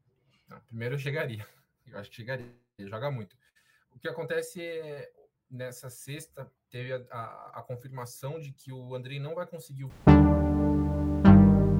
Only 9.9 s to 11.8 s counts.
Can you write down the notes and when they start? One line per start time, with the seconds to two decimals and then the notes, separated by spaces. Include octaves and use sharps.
10.07 D#2 D3 G3 D4
11.25 G1 G2 D#3 G3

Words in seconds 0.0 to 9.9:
primeiro eu chegaria, eu acho que chegaria, ele joga muito. O que acontece é, nessa sexta, teve a, a, a, confirmação de que o Andrei não vai conseguir o